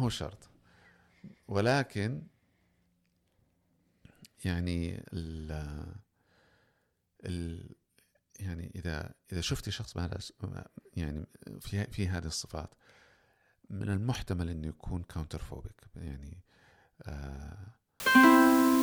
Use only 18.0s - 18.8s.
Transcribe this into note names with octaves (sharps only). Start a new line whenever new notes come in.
C5
C4
E4